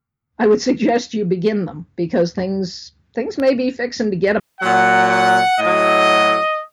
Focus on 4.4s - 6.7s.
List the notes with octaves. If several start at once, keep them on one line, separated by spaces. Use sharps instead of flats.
A#2 F#3 F#5
F#5
A2 F#3 D#5